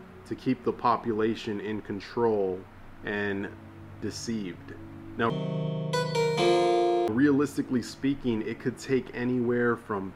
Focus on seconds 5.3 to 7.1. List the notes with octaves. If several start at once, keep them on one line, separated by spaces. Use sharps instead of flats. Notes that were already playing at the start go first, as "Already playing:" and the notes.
Already playing: C3 D#3 F#3
B4
A#4
D3 F3 A#3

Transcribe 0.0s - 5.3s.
to keep the population in control and deceived. Now,